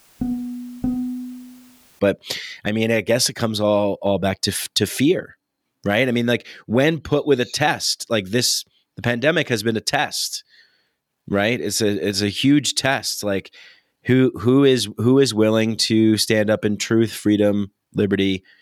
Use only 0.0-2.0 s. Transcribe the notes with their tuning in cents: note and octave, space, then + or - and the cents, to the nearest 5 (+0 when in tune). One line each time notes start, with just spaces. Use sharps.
B3 -10
B3 +25